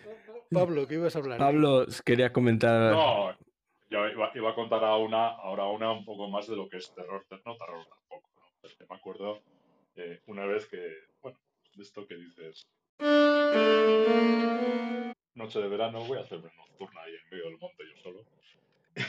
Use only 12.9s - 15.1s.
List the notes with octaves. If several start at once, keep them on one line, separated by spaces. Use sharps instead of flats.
D4
A3
A#3
B3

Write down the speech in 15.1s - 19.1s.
noche de verano, voy a hacerme nocturna ahí en medio del monte yo solo.